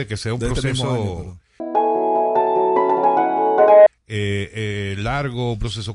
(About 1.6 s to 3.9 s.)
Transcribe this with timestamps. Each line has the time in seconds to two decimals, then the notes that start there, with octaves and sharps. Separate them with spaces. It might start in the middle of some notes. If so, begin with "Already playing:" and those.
Already playing: B3 E4
1.75 A3 G#5
1.95 F#3
2.15 E4
2.35 F#3 A5
2.55 F#3
2.76 C#4 B5
2.89 A5
2.97 F#3
3.03 G#5
3.17 E4 F#5
3.37 A3
3.58 G#3 F#5
3.68 G#5